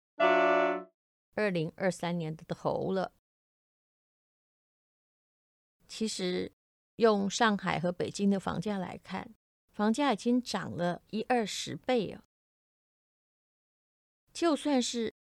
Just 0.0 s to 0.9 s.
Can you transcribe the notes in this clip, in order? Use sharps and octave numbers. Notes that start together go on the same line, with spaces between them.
F#3 D4 F4 D5 E5